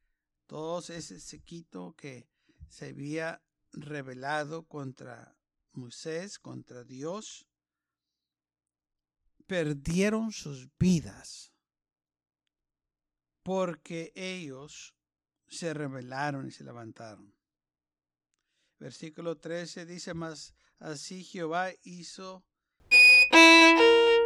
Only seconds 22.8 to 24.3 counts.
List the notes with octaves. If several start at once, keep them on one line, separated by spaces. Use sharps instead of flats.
D#7
E4
A#4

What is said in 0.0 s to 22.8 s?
Todos ese sequito que se había rebelado contra Moisés, contra Dios, perdieron sus vidas porque ellos se rebelaron y se levantaron. Versículo 13 dice más, así Jehová hizo